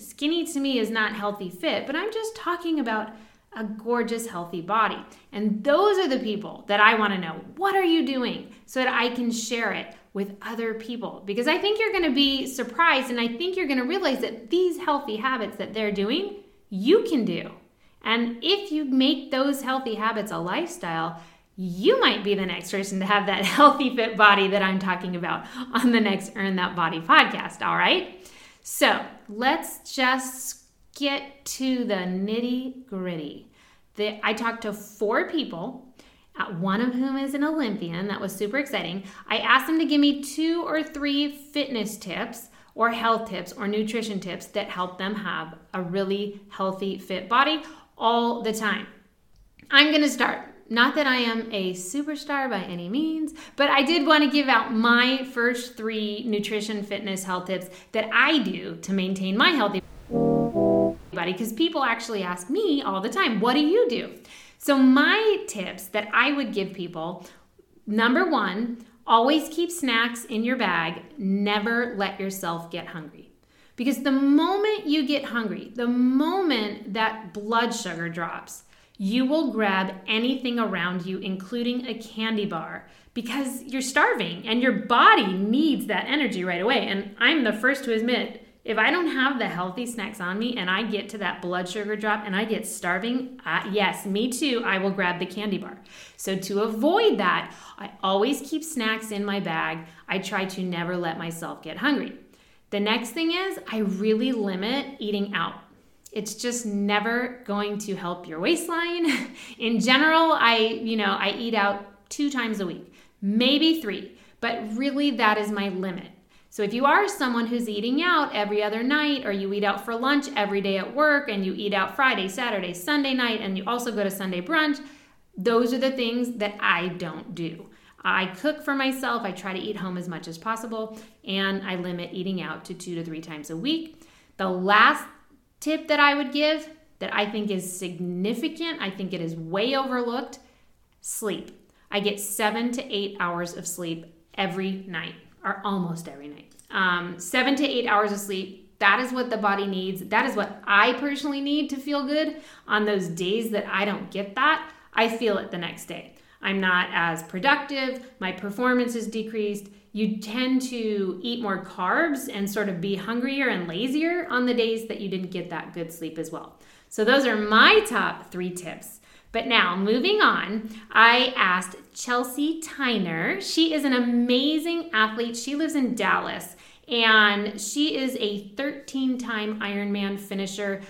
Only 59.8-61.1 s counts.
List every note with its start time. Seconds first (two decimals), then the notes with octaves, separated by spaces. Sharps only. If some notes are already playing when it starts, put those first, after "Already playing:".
60.10 D#3 G3 A#3 C#4
60.53 B2 G3 B3 E4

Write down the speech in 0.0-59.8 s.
Skinny to me is not healthy fit but i'm just talking about a gorgeous healthy body. And those are the people that i want to know what are you doing? So that i can share it with other people because I think you're going to be surprised and I think you're going to realize that these healthy habits that they're doing, you can do. And if you make those healthy habits a lifestyle, you might be the next person to have that healthy, fit body that I'm talking about on the next Earn That Body podcast. All right. So let's just get to the nitty gritty. I talked to four people one of whom is an Olympian. That was super exciting. I asked them to give me two or three fitness tips or health tips or nutrition tips that help them have a really healthy, fit body all the time. I'm going to start. Not that I am a superstar by any means, but I did want to give out my first three nutrition, fitness, health tips that I do to maintain my healthy